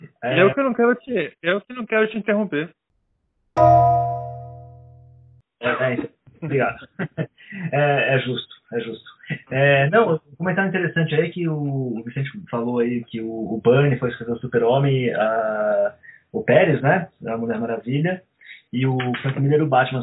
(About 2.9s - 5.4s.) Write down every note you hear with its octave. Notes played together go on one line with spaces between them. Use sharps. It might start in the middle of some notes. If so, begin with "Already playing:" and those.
E2 B2 D#5 F5 B5